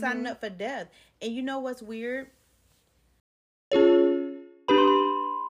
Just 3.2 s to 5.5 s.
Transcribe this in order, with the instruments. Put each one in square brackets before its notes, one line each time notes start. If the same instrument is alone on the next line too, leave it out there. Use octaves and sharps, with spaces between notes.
[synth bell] C#4 F4 G#4 C#5
[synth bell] D4 G4 B4 [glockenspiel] B5
[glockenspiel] C6
B5